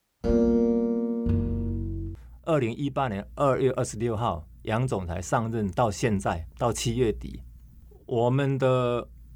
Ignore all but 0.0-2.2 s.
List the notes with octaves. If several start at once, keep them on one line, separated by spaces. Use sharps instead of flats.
A#2 G3 B3
F#1 E4